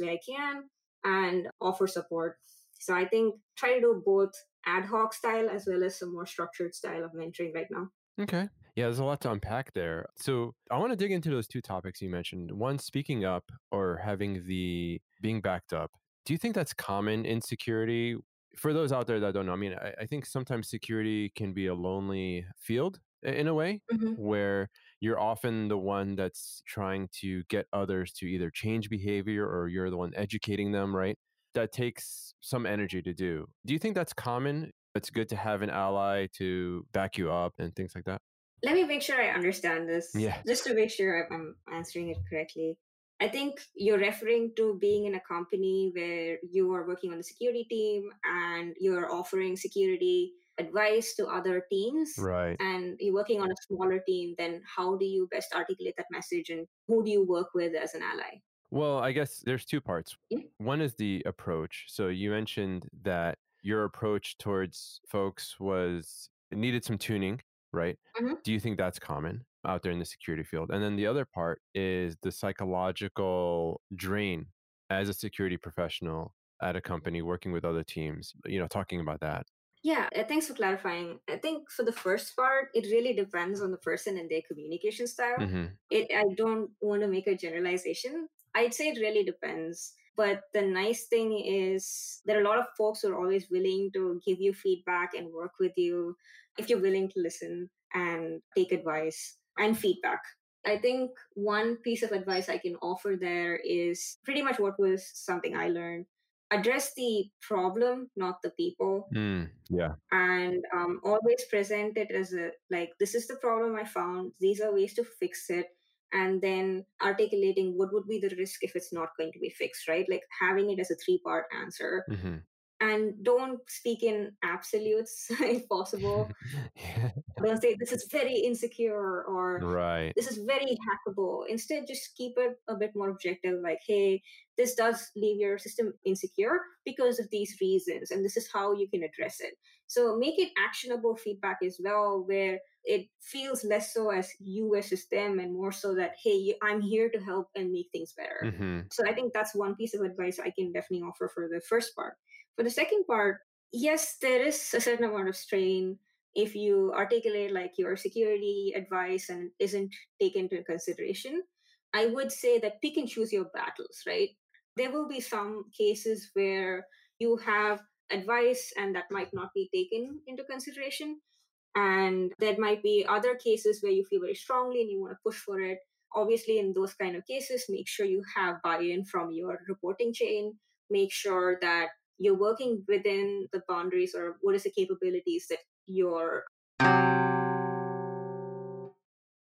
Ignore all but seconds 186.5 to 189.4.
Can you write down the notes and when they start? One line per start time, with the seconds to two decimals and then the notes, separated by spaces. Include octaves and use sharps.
186.80 C3 F#3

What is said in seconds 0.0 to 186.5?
way I can and offer support. So I think try to do both ad hoc style as well as some more structured style of mentoring right now. Okay. Yeah, there's a lot to unpack there. So I want to dig into those two topics you mentioned. One, speaking up or having the being backed up. Do you think that's common in security? For those out there that don't know, I mean, I, I think sometimes security can be a lonely field in a way mm-hmm. where you're often the one that's trying to get others to either change behavior or you're the one educating them, right? That takes some energy to do. Do you think that's common? It's good to have an ally to back you up and things like that? Let me make sure I understand this. Yeah. Just to make sure I'm answering it correctly. I think you're referring to being in a company where you are working on the security team and you're offering security advice to other teams right. and you're working on a smaller team then how do you best articulate that message and who do you work with as an ally? Well i guess there's two parts. Yeah. one is the approach. So you mentioned that your approach towards folks was needed some tuning right? Mm-hmm. do you think that's common out there in the security field? And then the other part is the psychological drain as a security professional at a company working with other teams you know talking about that yeah, uh, thanks for clarifying. I think for the first part, it really depends on the person and their communication style. Mm-hmm. It, I don't want to make a generalization. I'd say it really depends. But the nice thing is there are a lot of folks who are always willing to give you feedback and work with you if you're willing to listen and take advice and feedback. I think one piece of advice I can offer there is pretty much what was something I learned address the problem not the people. Mm, yeah. And um, always present it as a like this is the problem i found these are ways to fix it and then articulating what would be the risk if it's not going to be fixed right? Like having it as a three part answer. Mm-hmm and don't speak in absolutes if possible. yeah. Don't say this is very insecure or right. this is very hackable. Instead, just keep it a bit more objective, like, hey, this does leave your system insecure because of these reasons, and this is how you can address it. So make it actionable feedback as well, where it feels less so as you versus them and more so that hey i'm here to help and make things better mm-hmm. so i think that's one piece of advice i can definitely offer for the first part for the second part, yes, there is a certain amount of strain if you articulate like your security advice and isn't taken into consideration. I would say that pick and choose your battles, right? There will be some cases where you have advice and that might not be taken into consideration. And there might be other cases where you feel very strongly and you want to push for it. Obviously, in those kind of cases, make sure you have buy in from your reporting chain. Make sure that you're working within the boundaries or what is the capabilities that your